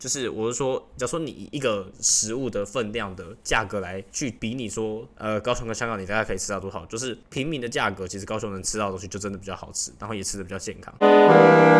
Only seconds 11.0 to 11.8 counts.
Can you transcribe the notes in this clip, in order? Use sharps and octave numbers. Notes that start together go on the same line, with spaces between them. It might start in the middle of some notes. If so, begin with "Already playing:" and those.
Already playing: G#3 B3 D4
E3 G3 A#3 D4